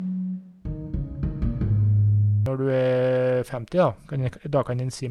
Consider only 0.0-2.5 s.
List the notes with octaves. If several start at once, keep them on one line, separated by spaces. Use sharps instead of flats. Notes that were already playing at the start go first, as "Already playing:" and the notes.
Already playing: F#3
D#3
C#3
D#3
A#2
G#2